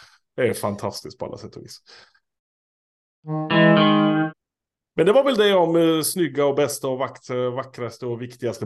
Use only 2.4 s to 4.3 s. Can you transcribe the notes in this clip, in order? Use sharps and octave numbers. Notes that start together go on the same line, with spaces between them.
D#3
E3 G#3
D#3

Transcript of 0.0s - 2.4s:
det är fantastiskt på alla sätt och vis.